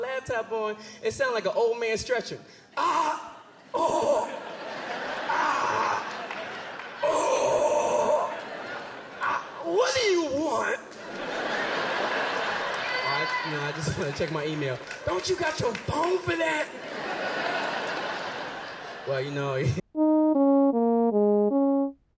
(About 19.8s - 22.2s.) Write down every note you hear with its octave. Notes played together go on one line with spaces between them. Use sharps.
D#4
C#4
A#3
G#3
C#4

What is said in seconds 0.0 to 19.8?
laptop on, it sounds like an old man stretching. Ah, oh, ah, oh. Ah, what do you want? I, I just want to check my email. Don't you got your phone for that? Well, you know,